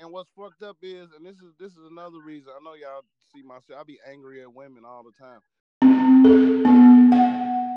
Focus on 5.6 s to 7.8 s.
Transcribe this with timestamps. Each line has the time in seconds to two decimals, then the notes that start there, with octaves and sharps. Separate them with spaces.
5.82 C4
6.24 A4
6.65 B3
7.12 F#5